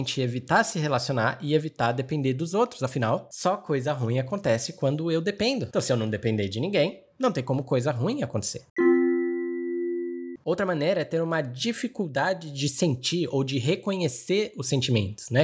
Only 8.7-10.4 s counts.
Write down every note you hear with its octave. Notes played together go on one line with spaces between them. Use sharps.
C4 F4 B6